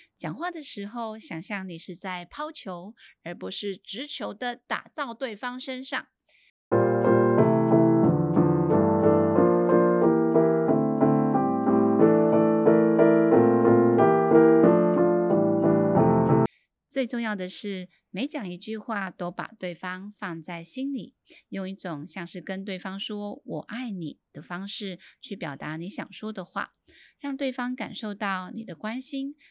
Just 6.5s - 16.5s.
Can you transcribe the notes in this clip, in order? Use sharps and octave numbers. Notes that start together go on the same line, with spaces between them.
A#2 G3 A#3 F4 C5
A#2 G3 A#3 F4 C5
C3 E3 A3 E4
C3 E3 A3 E4
E2 D3 F3
E2 D3 F3
G2 E3 A3 D4 A4
G2 E3 A3 D4 A4
F3 A#3 D4 F4 C5
F3 A#3 D4 F4 C5
E3 A#3 E4 G4 A#4
E3 A#3 E4 G4 A#4
D3 A3 C4 E4
D3 A3 C4 E4
A2 G3 C4 G4
A2 G3 C4 G4
E3 A3 D4 A4 D5
E3 A3 D4 A4 D5
E3 A3 E4 A#4 D5
E3 A3 E4 A#4 D5
A#2 A3 C4 F4 A#4
A#2 A3 C4 F4 A#4
E3 A#3 E4 G4 A#4
E3 A#3 E4 G4 A#4
F3 A3 D4 F4
F3 A3 D4 F4
A2 E3 G3 D4
A2 E3 G3 D4
F2 C3 E3 A3
C3 E3 A3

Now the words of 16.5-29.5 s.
最重要的是，每讲一句话都把对方放在心里，用一种像是跟对方说“我爱你”的方式去表达你想说的话，让对方感受到你的关心，